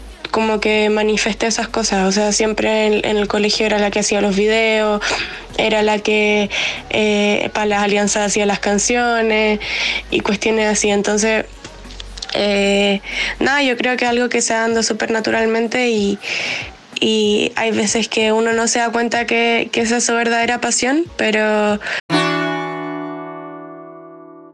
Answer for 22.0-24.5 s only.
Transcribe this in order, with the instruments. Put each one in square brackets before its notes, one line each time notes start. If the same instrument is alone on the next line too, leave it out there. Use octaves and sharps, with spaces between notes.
[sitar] E3 D4 F#4